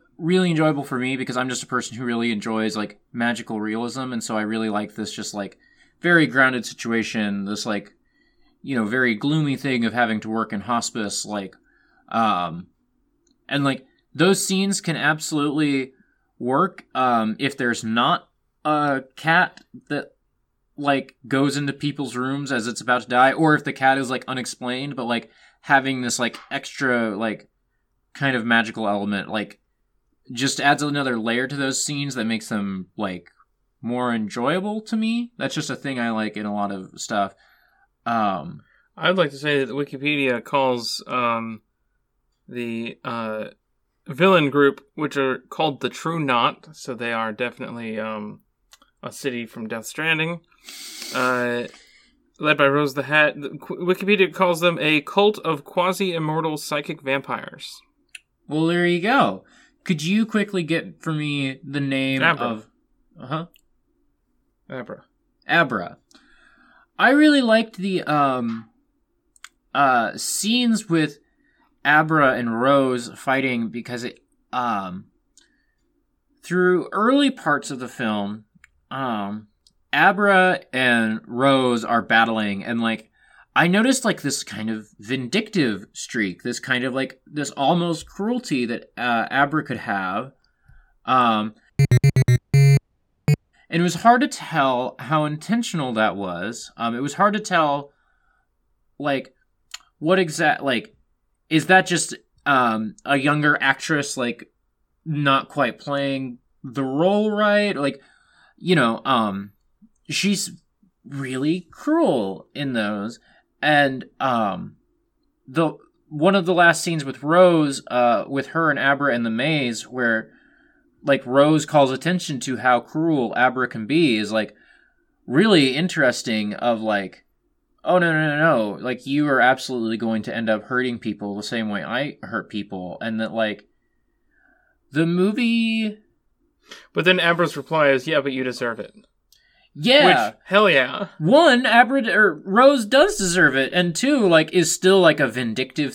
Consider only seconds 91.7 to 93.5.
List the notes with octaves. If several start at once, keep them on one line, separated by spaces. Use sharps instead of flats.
C#3
B2
C#3
C3
B2
C#3
D3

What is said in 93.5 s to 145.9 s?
and it was hard to tell how intentional that was. Um, it was hard to tell, like, what exact like is that just um a younger actress like not quite playing the role right? Like, you know, um, she's really cruel in those, and um, the one of the last scenes with Rose, uh, with her and Abra in the maze, where like Rose calls attention to how cruel Abra can be, is like really interesting. Of like, oh no no no no, like you are absolutely going to end up hurting people the same way I hurt people, and that like the movie, But then Abra's reply is, "Yeah, but you deserve it." yeah. Which hell yeah. one, Abra or Rose does deserve it, and two, like is still like a vindictive